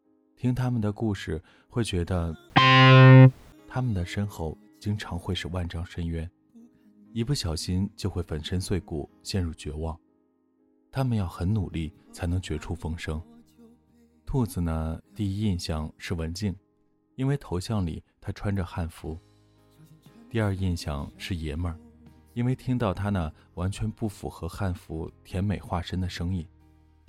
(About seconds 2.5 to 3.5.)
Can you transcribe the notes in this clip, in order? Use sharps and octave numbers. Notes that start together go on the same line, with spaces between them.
C3 C6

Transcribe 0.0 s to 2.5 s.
听他们的故事，会觉得